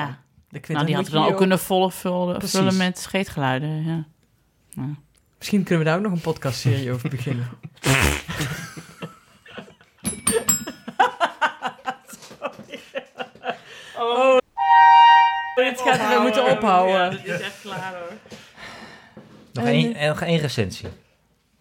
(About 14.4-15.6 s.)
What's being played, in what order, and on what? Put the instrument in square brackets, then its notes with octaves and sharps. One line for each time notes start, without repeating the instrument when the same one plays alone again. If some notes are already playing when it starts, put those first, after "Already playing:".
[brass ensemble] G5 A#5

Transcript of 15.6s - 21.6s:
dit gaat we moeten ophouden. dit is echt klaar hoor. Nog één, en nog één recensie.